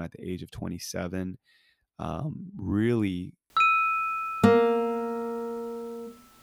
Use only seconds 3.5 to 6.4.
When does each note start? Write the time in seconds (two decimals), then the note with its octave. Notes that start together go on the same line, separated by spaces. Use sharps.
3.57 E6 D#7
4.43 A#3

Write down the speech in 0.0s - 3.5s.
at the age of 27, um, really